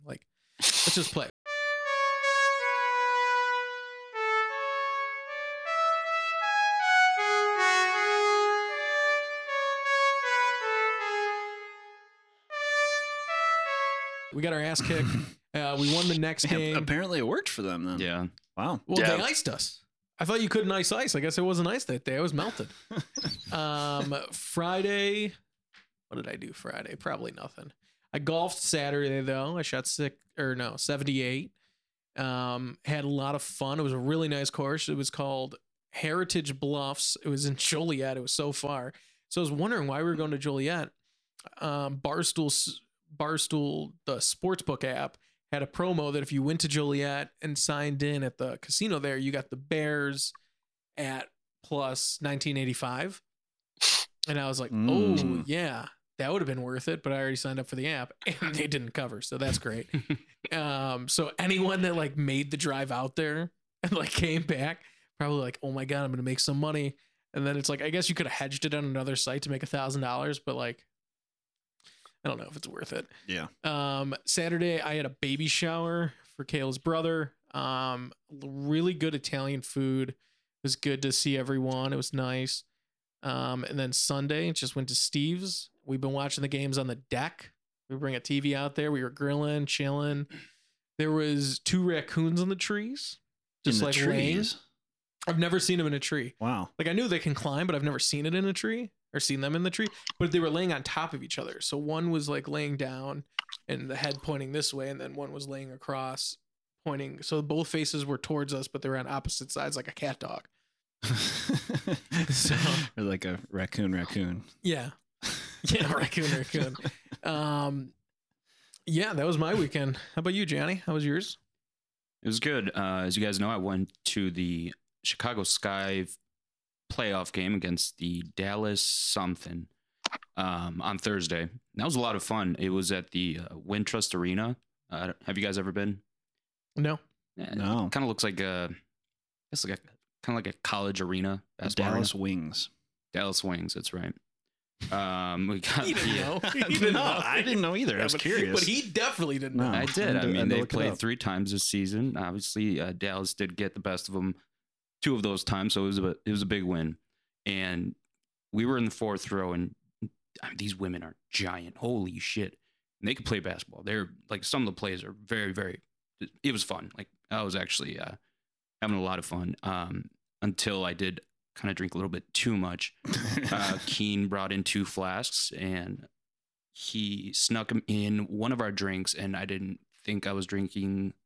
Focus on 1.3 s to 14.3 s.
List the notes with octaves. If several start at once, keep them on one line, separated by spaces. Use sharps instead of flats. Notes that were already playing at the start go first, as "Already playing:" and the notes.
D5
C#5
C#5
B4
A4
C#5
D5
E5
E5
G#5
F#5
G#4
F#4
G#4
D5
C#5
C#5
B4
A4
G#4
D5
E5
C#5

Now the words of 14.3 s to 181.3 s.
We got our ass kicked. Uh, we won the next game. Apparently, it worked for them then. Yeah. Wow. Well, Yeah. they iced us. I thought you couldn't ice ice. I guess it wasn't ice that day. I was melted. um, Friday, what did I do Friday? Probably nothing. I golfed Saturday though. I shot six or no seventy eight. Um, had a lot of fun. It was a really nice course. It was called Heritage Bluffs. It was in Joliet. It was so far. So I was wondering why we were going to Joliet. Um, Barstool, Barstool, the sportsbook app had a promo that if you went to Joliet and signed in at the casino there, you got the Bears at plus 1985. And I was like, oh, Mm. yeah, that would have been worth it. But I already signed up for the app and they didn't cover. So that's great. um, so anyone that like made the drive out there and like came back, probably like, oh my God, I'm going to make some money. And then it's like, I guess you could have hedged it on another site to make a thousand dollars, but like, I don't know if it's worth it. Yeah. Um, Saturday, I had a baby shower for Kayla's brother. Um, really good Italian food. It was good to see everyone. It was nice. Um, and then Sunday, just went to Steve's. We've been watching the games on the deck. We bring a TV out there. We were grilling, chilling. There was two raccoons on the trees, just In the like laying. trees. I've never seen them in a tree. Wow. Like I knew they can climb, but I've never seen it in a tree or seen them in the tree. But they were laying on top of each other. So one was like laying down and the head pointing this way, and then one was laying across, pointing. So both faces were towards us, but they were on opposite sides, like a cat dog. So- or like a raccoon, raccoon. Yeah. Yeah, raccoon, raccoon. Um yeah, that was my weekend. How about you, Johnny? How was yours? It was good. Uh, as you guys know, I went to the Chicago Sky playoff game against the Dallas something um, on Thursday. That was a lot of fun. It was at the uh, Wintrust Arena. Uh, have you guys ever been? No. No. Kind of looks like a, it's like a kind of like a college arena. basketball Dallas arena. Wings. Dallas Wings. That's right. Um, we got He didn't the- know. He I didn't didn't know. know. I didn't know either. I was but, curious. But he definitely didn't know. I did. I I mean, to they played three times this season. Obviously, uh, Dallas did get the best of them two of those times, so it was a it was a big win. And we were in the fourth row, and I mean, these women are giant. Holy shit! And they could play basketball. They're like some of the plays are very, very. It was fun. Like I was actually uh, having a lot of fun um, until I did kind of drink a little bit too much. Uh, Keen brought in two flasks and he snuck them in one of our drinks, and I didn't think I was drinking